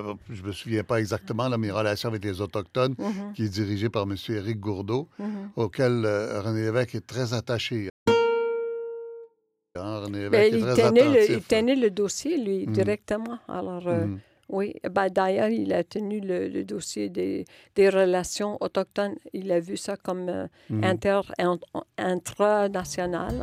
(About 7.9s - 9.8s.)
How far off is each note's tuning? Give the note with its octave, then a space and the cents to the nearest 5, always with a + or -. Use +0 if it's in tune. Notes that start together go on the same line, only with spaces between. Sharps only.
A#4 -10